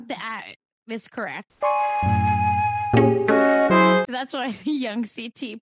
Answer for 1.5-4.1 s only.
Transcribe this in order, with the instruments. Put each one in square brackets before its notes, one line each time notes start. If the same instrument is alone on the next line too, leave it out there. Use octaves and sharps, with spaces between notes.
[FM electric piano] D5 C6 C#6 [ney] G#5
[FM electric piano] F#2 A2
[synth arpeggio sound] A#2 C#4 [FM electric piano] G4 G#4
[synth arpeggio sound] A3 [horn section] C#4 F#4 [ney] D#5
[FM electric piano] F#3 [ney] E4 [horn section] G#4 C5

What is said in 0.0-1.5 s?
that is correct.